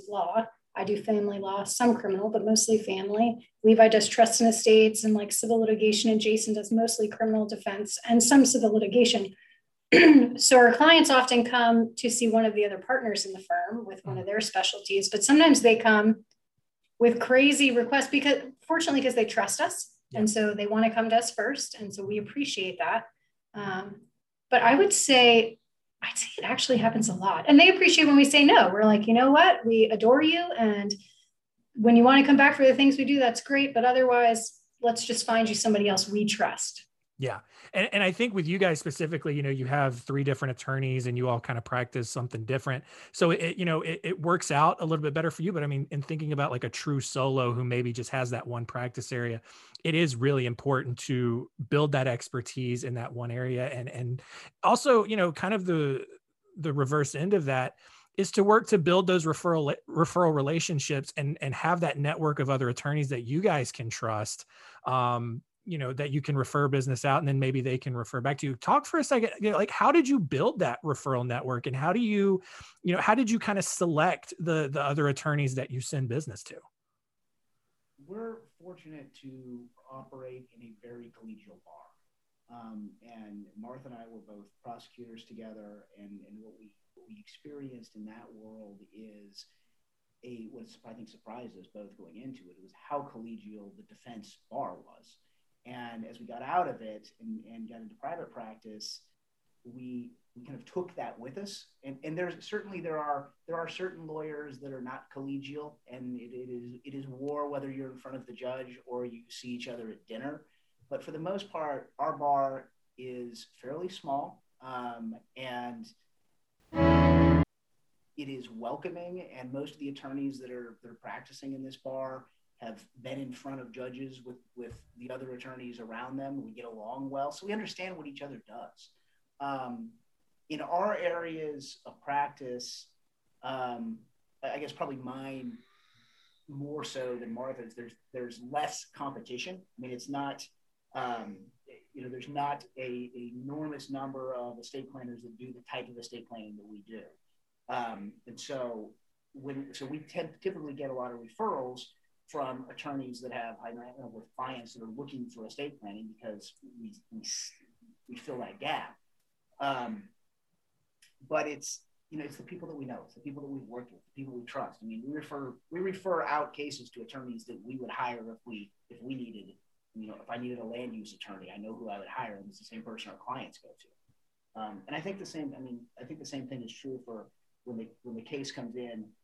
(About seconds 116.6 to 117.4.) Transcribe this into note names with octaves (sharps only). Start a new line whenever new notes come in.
E2 D3 C#4 E4